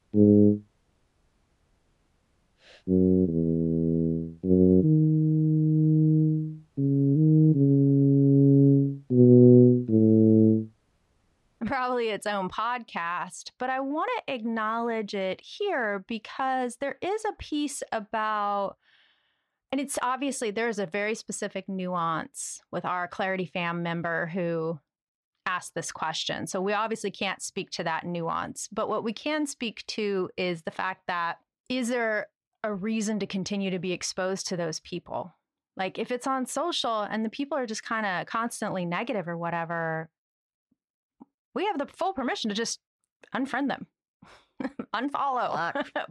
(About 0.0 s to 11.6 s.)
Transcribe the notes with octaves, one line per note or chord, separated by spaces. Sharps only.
G#2
F#2
E2
F#2
D#3
C#3
D#3
C#3
B2
A2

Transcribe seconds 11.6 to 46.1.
Probably its own podcast, but I want to acknowledge it here because there is a piece about, and it's obviously there's a very specific nuance with our Clarity Fam member who asked this question. So we obviously can't speak to that nuance, but what we can speak to is the fact that is there a reason to continue to be exposed to those people? Like if it's on social and the people are just kind of constantly negative or whatever, we have the full permission to just unfriend them. unfollow, block.